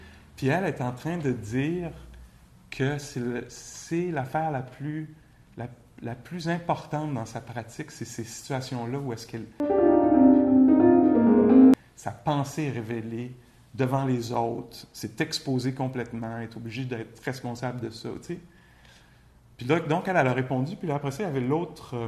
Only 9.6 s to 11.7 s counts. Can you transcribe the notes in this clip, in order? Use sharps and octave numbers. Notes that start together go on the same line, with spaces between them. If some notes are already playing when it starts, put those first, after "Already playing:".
Already playing: D4
G4
F4
D#4
D#4
C4
D4
C4
D#4
F4
D#4
A#3
G#3
A#3
C4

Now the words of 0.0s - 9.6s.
Puis elle est en train de dire que c'est l'affaire la plus la plus importante dans sa pratique, c'est ces situations-là où est-ce que